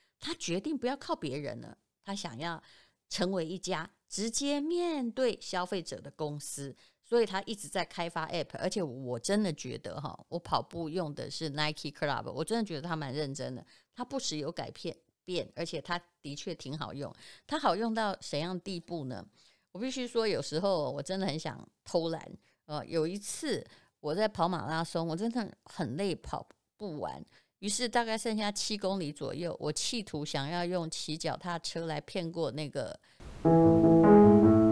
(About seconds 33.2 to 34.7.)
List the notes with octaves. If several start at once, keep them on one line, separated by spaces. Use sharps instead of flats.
E3
A2
E3
G#3
A2
A2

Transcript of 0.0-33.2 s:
他决定不要靠别人了，他想要 成为一家直接面对消费者的公司，所以他一直在开发 App。而且我真的觉得哈，我跑步用的是 Nike Club，我真的觉得他蛮认真的，他不时有改变变，而且它的确挺好用。它好用到怎样地步呢？我必须说，有时候我真的很想偷懒。呃，有一次我在跑马拉松，我真的很累，跑不完。于是大概剩下七公里左右，我企图想要用骑脚踏车来骗过那个